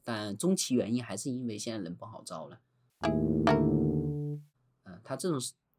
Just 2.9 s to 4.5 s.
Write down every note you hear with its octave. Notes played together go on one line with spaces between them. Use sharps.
D#2 A2 E4 G#4
D3 E4 F#4 A#4